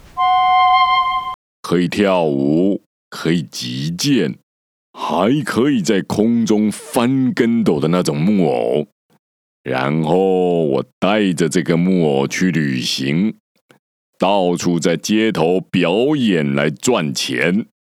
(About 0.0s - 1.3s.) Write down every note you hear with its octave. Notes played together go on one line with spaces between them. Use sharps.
F#5 C6